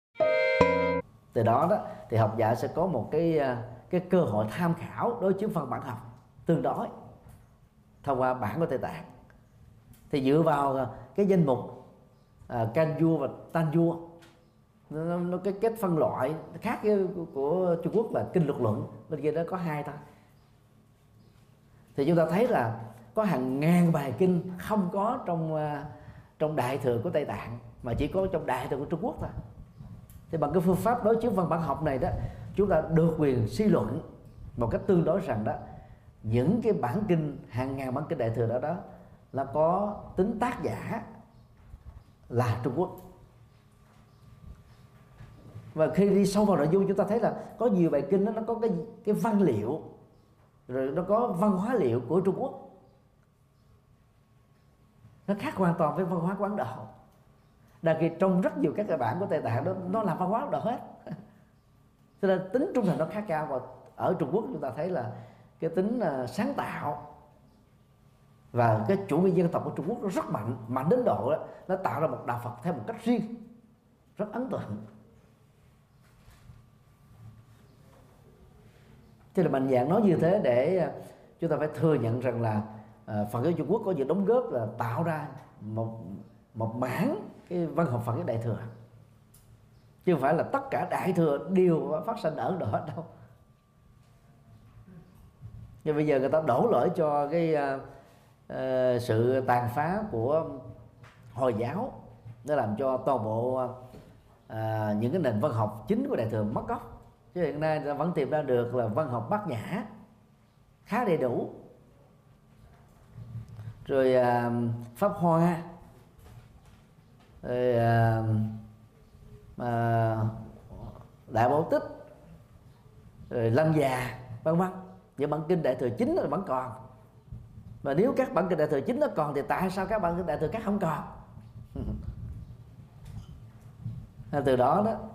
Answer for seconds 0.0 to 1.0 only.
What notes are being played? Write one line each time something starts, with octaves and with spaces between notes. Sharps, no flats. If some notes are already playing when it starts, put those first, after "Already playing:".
A#4 C5 D#5
F2 C#4 B4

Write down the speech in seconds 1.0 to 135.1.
Từ đó đó thì học giả sẽ có một cái ờ, cái cơ hội tham khảo đối chiếu phân bản học tương đối thông qua bản của tây tạng. Thì dựa vào ờ, cái danh mục uh, vua và tanju nó, nó cái kết phân loại khác với của, của Trung Quốc là kinh luật luận bên kia đó có hai thôi thì chúng ta thấy là có hàng ngàn bài kinh không có trong ờ, trong đại thừa của Tây Tạng mà chỉ có trong đại thừa của Trung Quốc thôi. Thì bằng cái phương pháp đối chiếu văn bản học này đó chúng ta được quyền suy luận một cách tương đối rằng đó những cái bản kinh hàng ngàn bản kinh đại thừa đó đó là có tính tác giả là Trung Quốc. Và khi đi sâu vào nội dung chúng ta thấy là có nhiều bài kinh đó, nó có cái cái văn liệu rồi nó có văn hóa liệu của Trung Quốc. Nó khác hoàn toàn với văn hóa của Ấn Độ. Đặc khi trong rất nhiều các cái bản của Tây Tạng đó nó là văn hóa Ấn Độ hết. Cho nên tính trung thành nó khá cao và ở Trung Quốc chúng ta thấy là cái tính à, sáng tạo và cái chủ nghĩa dân tộc của Trung Quốc nó rất mạnh mạnh đến độ đó, nó tạo ra một đạo Phật theo một cách riêng rất ấn tượng. Cho nên mạnh dạng nói như thế để à, chúng ta phải thừa nhận rằng là à, Phật giáo Trung Quốc có những đóng góp là tạo ra một một mảng cái văn học Phật giáo đại thừa. Chứ không phải là tất cả đại thừa đều phát sinh ở đó hết đâu. Nhưng bây giờ người ta đổ lỗi cho cái uh, sự tàn phá của hồi giáo. Nó làm cho toàn bộ uh, những cái nền văn học chính của đại thừa mất gốc chứ hiện nay ta vẫn tìm ra được là văn học bát nhã khá đầy đủ. Rồi à, pháp hoa rồi à, à, đại bảo tích rồi lâm già vân vân. Những bản kinh đại thừa chính là vẫn còn. Mà nếu các bản kinh đại thừa chính nó còn thì tại sao các bản kinh đại thừa khác không còn? Từ đó đó